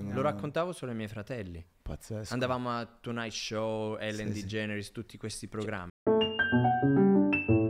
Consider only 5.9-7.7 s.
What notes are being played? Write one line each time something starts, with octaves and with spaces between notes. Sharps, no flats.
A3
F7
G6
B2
F#5
C#3
G3
D4
E7
A2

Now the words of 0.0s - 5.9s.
Lo no? raccontavo solo ai miei fratelli. Pazzesco. Andavamo a Tonight Show, Ellen Sì, sì. DeGeneres, tutti questi programmi.